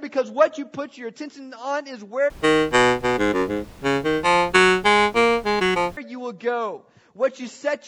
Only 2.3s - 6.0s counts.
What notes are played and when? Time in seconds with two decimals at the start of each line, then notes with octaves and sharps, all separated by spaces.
2.43 D#3
2.73 B2
3.03 B2
3.18 G#2
3.33 F#2
3.49 G#2
3.84 C#3
4.04 D#3
4.24 F3
4.54 F#3
4.85 G#3
5.15 A#3
5.46 G#3
5.61 F#3
5.76 F3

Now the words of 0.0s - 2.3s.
because what you put your attention on is where